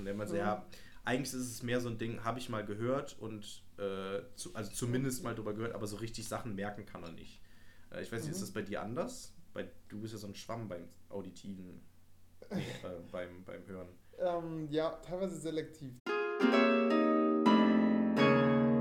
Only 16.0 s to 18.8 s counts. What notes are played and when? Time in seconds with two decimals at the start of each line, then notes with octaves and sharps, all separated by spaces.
16.06 F4 G#4
16.40 A#3 C4 F4 G4
16.52 G4 C#5 E5
16.90 D#4
17.46 F2 A3 D4 B5
18.16 D#2 C#3 A#3 G#4 C#5 C#6